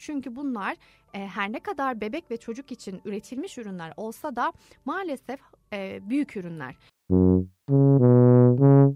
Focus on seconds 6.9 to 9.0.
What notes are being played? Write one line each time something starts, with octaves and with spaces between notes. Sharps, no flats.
F#2
C#3
B2
C#3